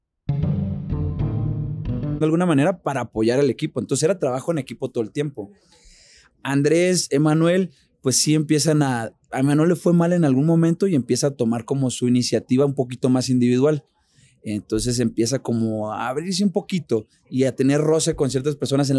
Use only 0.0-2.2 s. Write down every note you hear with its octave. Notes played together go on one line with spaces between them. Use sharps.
C#3
F#2 D3 F3 G3
F#1 F2 D3
G1 A2 D3 D#3
G1 B2
D3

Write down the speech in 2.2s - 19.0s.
de alguna manera para apoyar al equipo. Entonces era trabajo en equipo todo el tiempo. Andrés, Emanuel, pues sí empiezan a... A Emanuel le fue mal en algún momento y empieza a tomar como su iniciativa un poquito más individual. Entonces empieza como a abrirse un poquito y a tener roce con ciertas personas en